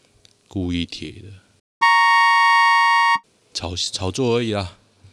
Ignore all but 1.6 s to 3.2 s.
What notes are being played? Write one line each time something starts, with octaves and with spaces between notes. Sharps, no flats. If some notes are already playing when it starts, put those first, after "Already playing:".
A#5 C#6